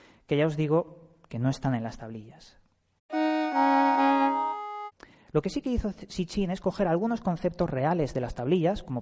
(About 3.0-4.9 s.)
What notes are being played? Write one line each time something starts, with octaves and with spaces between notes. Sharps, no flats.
D#4 F#5
C#4 D#4
C#4 G#4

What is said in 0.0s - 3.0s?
que ya os digo que no están en las tablillas.